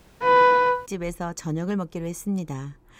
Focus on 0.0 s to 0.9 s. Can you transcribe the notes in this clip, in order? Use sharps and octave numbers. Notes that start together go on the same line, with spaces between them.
B4